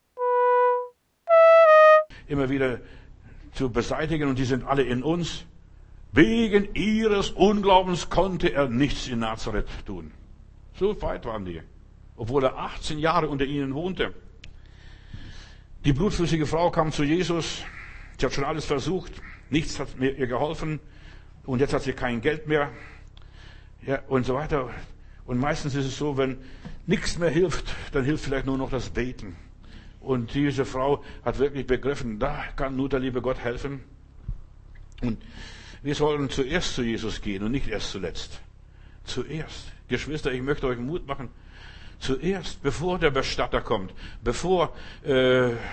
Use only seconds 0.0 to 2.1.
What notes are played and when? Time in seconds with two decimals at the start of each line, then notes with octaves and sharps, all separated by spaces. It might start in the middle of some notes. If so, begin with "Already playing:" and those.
0.20 B4
1.30 E5
1.65 D#5